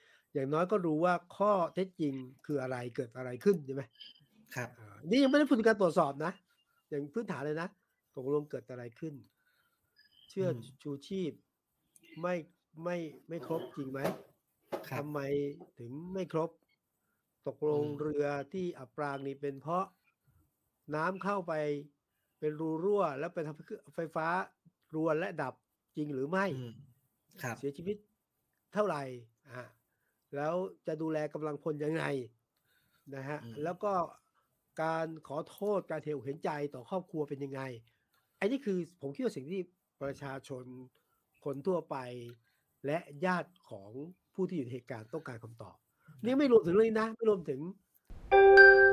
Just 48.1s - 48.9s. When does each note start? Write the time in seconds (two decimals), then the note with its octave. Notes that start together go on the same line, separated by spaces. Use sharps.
48.32 G4 C5 G5
48.57 G6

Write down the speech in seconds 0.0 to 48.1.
อย่างน้อยก็รู้ว่าข้อเท็จจริงคืออะไรเกิดอะไรขึ้นใช่ไหมครับอ่านี่ยังไม่ได้พูดถึงการตรวจสอบนะอย่างพื้นฐานเลยนะตกลงเกิดอะไรขึ้นเชื่ออมชูชีพไม่ไม่ไม่ครบจริงไหมครับทำไมถึงไม่ครบตกลงอืมเรือที่อับปรางนี่เป็นเพราะน้ำเข้าไปเป็นรูรั่ว แล้วไปทำให้ไฟฟ้ารวนและดับจริงหรือไม่อืมครับเสียชีวิตเท่าไหร่อ่าแล้วจะดูแลกำลังพลยังไงนะฮะอืมแล้วก็การขอโทษการเทวเห็นใจต่อครอบครัวเป็นยังไงไอ้นี่คือผมคิดว่าสิ่งที่ประชาชนคนทั่วไปและญาติของผู้ที่อยู่ในเหตุการณ์ต้องการคำตอบนี่ไม่รวมถึงเรื่องนี้นะ ไม่รวมถึง